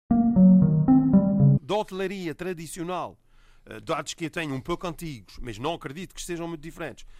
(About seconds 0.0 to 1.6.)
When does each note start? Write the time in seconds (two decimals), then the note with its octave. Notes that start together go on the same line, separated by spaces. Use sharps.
0.11 A#3
0.36 F#3
0.62 D#3
0.88 C4
1.13 G3
1.40 C#3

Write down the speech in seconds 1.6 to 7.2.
da hotelaria tradicional, eh, dados que eu tenho um pouco antigos, mas não acredito que sejam muito diferentes.